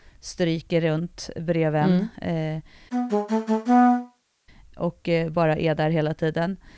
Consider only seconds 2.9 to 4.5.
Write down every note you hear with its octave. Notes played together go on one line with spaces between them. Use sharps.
B3
G#3
A3
A3
B3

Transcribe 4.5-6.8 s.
och eh, bara är där hela tiden,